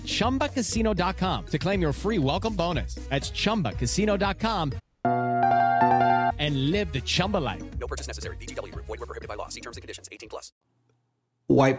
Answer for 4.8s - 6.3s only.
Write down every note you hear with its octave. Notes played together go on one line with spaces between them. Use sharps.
B2 F5
G5
F5
G5
B2 A5
G5
F5
G5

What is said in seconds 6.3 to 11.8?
and live the Chumba life. No purchase necessary. VGW Group. Void were prohibited by law. See terms and conditions. 18 plus. white